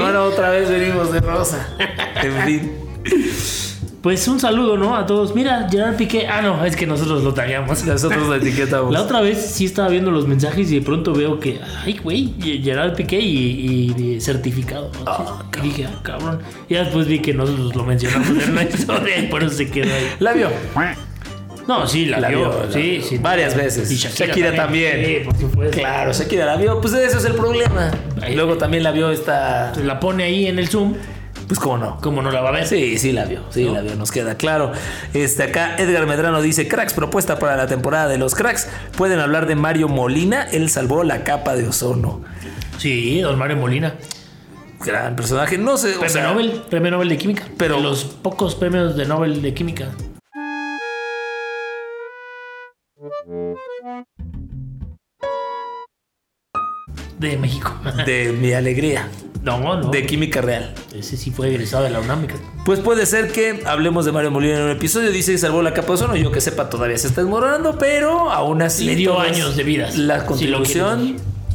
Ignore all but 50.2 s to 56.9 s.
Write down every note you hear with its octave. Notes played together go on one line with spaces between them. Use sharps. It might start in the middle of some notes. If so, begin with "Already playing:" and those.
D4 G#5
A#4
B4
D3
D5
F2
C5
B4
B3
E2 F3
D#1
D1 C3
D#2 E3
A#4 C#5 B5
D#6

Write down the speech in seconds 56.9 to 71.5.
de México. de mi alegría, no, no. de química real. Ese sí fue egresado de la UNAM. Pues puede ser que hablemos de Mario Molina en un episodio. Dice que salvó la capa de ozono. Yo que sepa, todavía se está desmoronando, pero aún así. Le dio años de vida, La si contribución